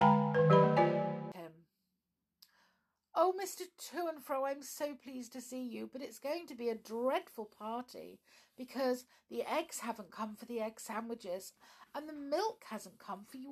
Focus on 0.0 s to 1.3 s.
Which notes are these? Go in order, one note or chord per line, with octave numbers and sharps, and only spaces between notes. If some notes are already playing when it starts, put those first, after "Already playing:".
D3 G#3 G5 G#5 A#5 B5
D#3 B4
F#3 G4 B4 D#5 B5
A3
F4 C5 D5 G#5